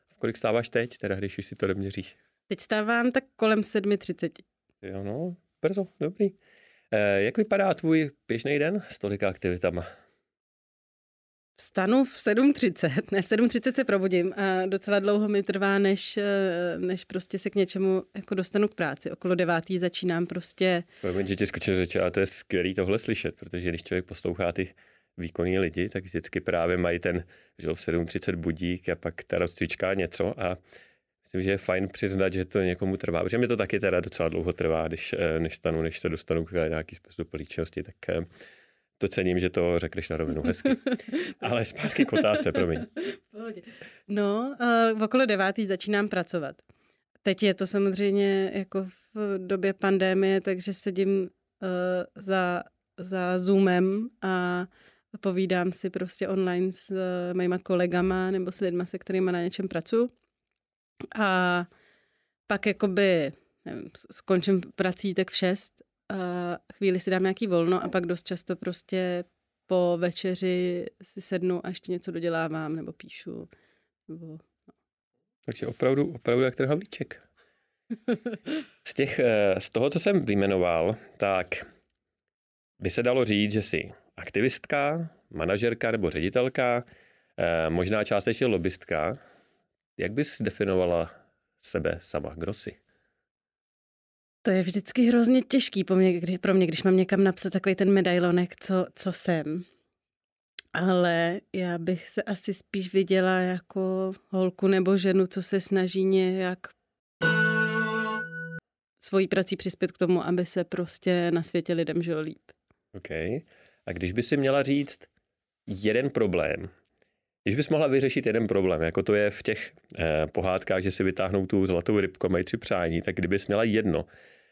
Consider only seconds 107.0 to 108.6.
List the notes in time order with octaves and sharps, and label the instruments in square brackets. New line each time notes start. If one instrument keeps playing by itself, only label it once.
[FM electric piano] E3 B4 F#6 [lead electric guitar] A3